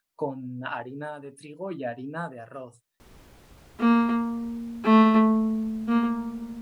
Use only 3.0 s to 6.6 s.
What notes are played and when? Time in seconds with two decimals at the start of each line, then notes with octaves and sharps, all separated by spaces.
3.79 A#3
4.84 A3
5.88 A#3